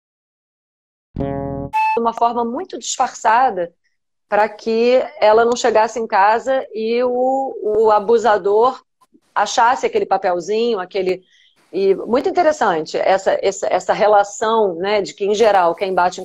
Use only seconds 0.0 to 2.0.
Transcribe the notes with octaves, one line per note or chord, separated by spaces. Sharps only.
E1 C#3
A5